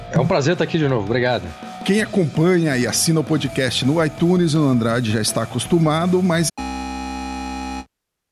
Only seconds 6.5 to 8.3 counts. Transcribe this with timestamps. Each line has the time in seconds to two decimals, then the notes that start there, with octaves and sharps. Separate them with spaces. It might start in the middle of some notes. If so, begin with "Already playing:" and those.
6.58 C2 C4 G#5